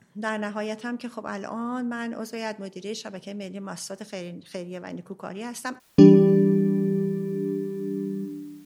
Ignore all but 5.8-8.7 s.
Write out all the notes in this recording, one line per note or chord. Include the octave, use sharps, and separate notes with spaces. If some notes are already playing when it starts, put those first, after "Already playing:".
E3 G3 D4 G4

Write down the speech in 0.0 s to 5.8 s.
در نهایت هم که خب الان من عضو مدیره شبکه ملی مؤسسات خیریه و نیکوکاری هستم.